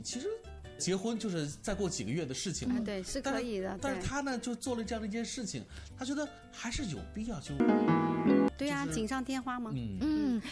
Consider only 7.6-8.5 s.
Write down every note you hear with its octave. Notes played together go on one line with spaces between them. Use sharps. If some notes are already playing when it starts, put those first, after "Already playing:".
Already playing: A#3 B3 D#4 F#4
G#3
E3
G#3 C#4 F#4 B4